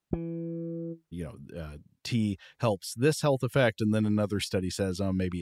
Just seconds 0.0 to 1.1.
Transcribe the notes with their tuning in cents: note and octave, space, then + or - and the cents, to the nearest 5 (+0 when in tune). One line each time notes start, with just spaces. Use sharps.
E3 +20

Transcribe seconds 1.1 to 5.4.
You know, uh, tea helps this health effect, and then another study says, oh, maybe